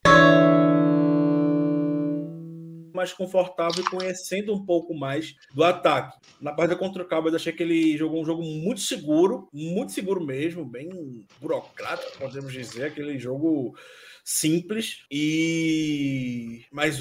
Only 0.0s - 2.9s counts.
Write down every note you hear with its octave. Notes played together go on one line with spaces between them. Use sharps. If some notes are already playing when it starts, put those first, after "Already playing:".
D3 E3 C#5 D5 E5 C6 C#6